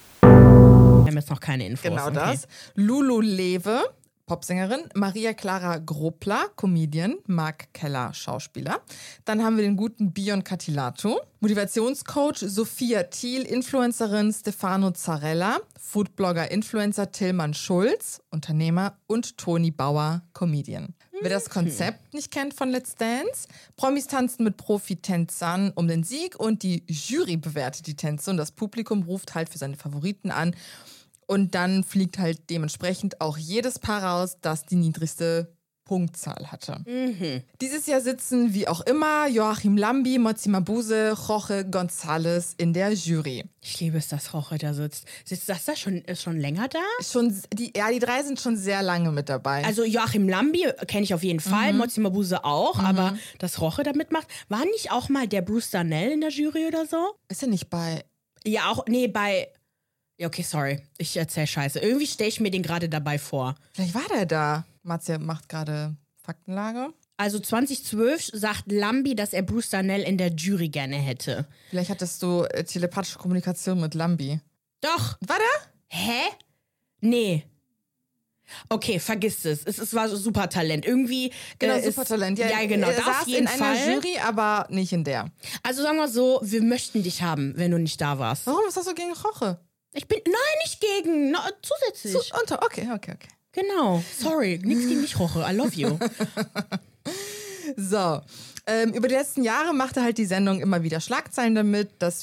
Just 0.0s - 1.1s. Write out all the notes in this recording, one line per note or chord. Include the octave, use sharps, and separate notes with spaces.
B1 G2 B3 A4 B4 D5